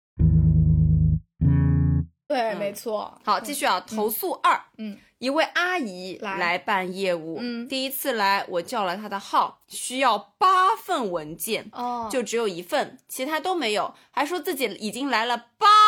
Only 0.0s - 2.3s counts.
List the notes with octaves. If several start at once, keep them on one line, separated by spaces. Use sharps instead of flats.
G#1 D#2 E3
E2 C#3